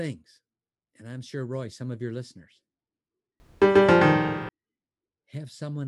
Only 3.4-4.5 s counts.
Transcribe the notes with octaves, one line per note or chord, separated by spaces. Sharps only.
G3
G3
F3
D#3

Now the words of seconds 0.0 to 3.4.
things and i'm sure roy some of your listeners